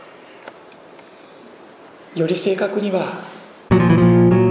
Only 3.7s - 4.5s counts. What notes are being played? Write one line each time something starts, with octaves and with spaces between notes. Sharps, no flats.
A#2 F#3
F3
E3
A#2 F3
A#2 F#3